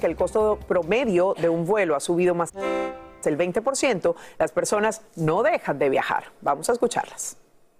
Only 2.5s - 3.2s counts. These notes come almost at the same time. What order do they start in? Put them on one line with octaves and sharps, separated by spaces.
G3 C4 E4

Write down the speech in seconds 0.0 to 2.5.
el costo promedio de un vuelo ha subido más